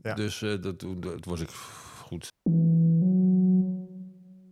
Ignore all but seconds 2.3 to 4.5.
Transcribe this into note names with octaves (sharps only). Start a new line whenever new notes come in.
E3
F#3